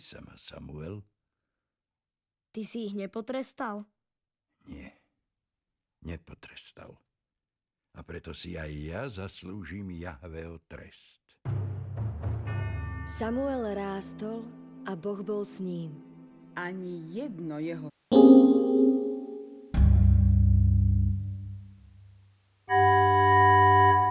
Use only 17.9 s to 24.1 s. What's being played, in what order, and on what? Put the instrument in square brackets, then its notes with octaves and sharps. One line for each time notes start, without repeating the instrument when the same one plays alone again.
[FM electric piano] A#3 C4 C#4 G4 G#4
[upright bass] C#2 G2
[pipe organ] G2 G4 F#5 B5 G#6 A#6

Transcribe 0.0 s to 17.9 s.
sa ma, Samuel. Ty si ich nepotrestal? Nie, nepotrestal. A preto si aj ja zaslúžim Jahveho trest. Samuel rástol a Boh bol s ním. Ani jedno jeho